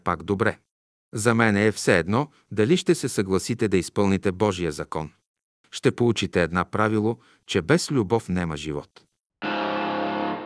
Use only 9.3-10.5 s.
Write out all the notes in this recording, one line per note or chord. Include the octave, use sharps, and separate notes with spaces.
G#2 F3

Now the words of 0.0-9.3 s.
пак добре. За мен е все едно дали ще се съгласите да изпълните Божия закон. Ще получите една правило, че без любов няма живот.